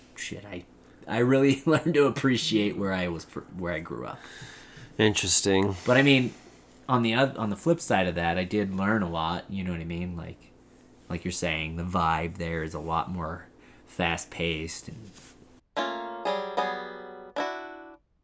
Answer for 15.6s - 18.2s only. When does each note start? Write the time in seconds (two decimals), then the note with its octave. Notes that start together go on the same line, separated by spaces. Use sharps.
15.77 A3 A#3 C#4 F4
16.25 F#3 G3 G#4
16.57 F#3 G3 B3 G#4
17.36 D4 E4 F#4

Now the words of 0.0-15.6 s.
shit. I I really learned to appreciate where I was where I grew up. Interesting. But I mean, on the oth- on the flip side of that, I did learn a lot. You know what I mean? Like, like you're saying, the vibe there is a lot more fast paced, and